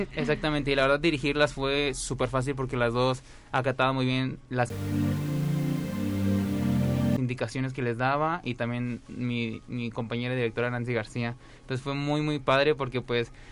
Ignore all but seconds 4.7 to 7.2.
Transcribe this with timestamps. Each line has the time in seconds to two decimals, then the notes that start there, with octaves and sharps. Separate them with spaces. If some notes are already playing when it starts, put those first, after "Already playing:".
Already playing: G2 D3 A#3 D4 A#4
4.78 C5
5.08 D3 F3 C4
5.72 G2 G3 A#3 D4 C5
6.33 F2 C3 G3 A#3 D4 D5
6.64 G5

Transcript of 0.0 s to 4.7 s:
Exactamente, y la verdad dirigirlas fue súper fácil porque las dos acataban muy bien las